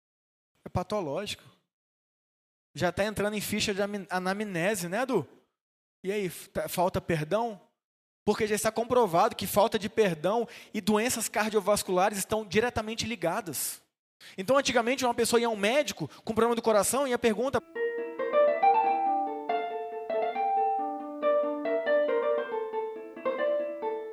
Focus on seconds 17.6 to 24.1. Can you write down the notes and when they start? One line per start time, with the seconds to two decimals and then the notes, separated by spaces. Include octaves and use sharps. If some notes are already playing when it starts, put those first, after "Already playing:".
Already playing: E4
17.75 A#4
17.98 E4
18.18 A#4 C5
18.33 D5
18.40 E4
18.48 E5
18.62 A#4 G5
18.74 A5
18.84 E4 G5
19.06 D4
19.27 A4
19.49 A4 F5
19.70 A4
19.92 A4
20.10 A4 E5
20.22 F5
20.35 A4 G5
20.57 A4
20.78 D4
21.00 D4
21.21 A#4 D5
21.43 D4
21.65 A#4 E5
21.86 D4 D5
22.08 A#4 C5
22.22 D5
22.30 A#4
22.38 C5
22.52 A4
22.73 A4
22.96 E4
23.16 E4
23.25 C5
23.38 E4 D5
23.59 E4
23.82 A4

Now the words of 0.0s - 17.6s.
É patológico. Já está entrando em ficha de anamnese, né, Edu? E aí, tá, falta perdão? Porque já está comprovado que falta de perdão e doenças cardiovasculares estão diretamente ligadas. Então, antigamente, uma pessoa ia a um médico com problema do coração e a pergunta